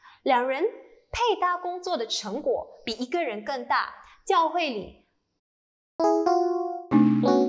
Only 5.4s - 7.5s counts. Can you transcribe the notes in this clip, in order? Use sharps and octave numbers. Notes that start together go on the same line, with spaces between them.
E4 G#4
F4 F#4
C3 A3 D4 D#4
B3 C#4 F#4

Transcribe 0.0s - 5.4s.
两人配搭工作的成果比一个人更大。教会里